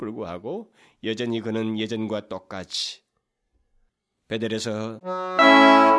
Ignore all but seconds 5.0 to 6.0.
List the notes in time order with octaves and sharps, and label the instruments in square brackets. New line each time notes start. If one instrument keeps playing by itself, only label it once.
[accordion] F#3
[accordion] A2 C#4 E4 [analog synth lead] E5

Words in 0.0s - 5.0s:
불구하고 여전히 그는 예전과 똑같이 베델에서